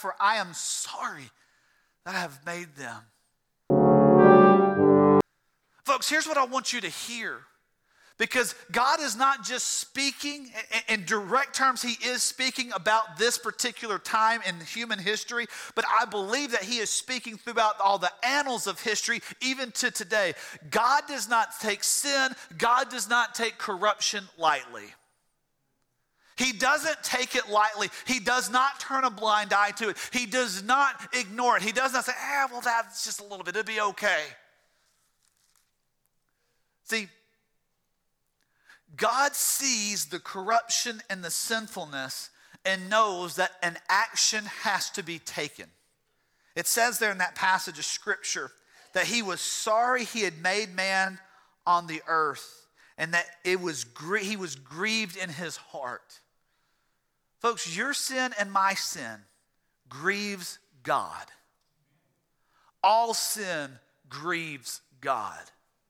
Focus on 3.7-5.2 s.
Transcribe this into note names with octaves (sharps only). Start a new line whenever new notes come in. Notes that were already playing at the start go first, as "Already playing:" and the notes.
Already playing: D2 C#3 F#3
G3 G4
G2 D3 G3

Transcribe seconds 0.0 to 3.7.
for I am sorry that I have made them.